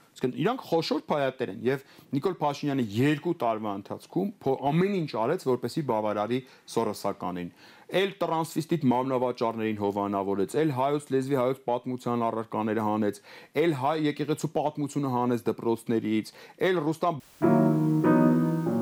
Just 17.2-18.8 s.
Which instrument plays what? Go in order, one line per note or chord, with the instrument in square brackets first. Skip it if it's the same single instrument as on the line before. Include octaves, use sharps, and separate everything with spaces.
[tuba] D#3 [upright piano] F#3 A#3 E4
[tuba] E3 [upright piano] F#3 B3 D#4
[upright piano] A#2 F#3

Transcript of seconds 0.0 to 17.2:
իրանք խոշոր փայատեր են եւ Նիկոլ Փաշինյանը երկու տարվա ընթացքում ամեն ինչ արեց, որպեսի բավարարի Սորոսականին էլ տրանսվիստիտ մամնավաճառներին հովանավորեց, էլ հայոց լեզվի հայոց պատմության առարկաները հանեց, էլ հայ եկեղեցու պատմությունը հանեց դպրոցներից, էլ Ռուստամ